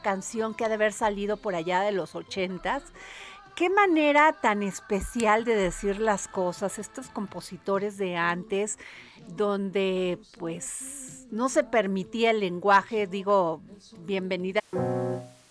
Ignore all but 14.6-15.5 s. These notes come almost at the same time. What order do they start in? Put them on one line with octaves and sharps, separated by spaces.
F#3 C4 B2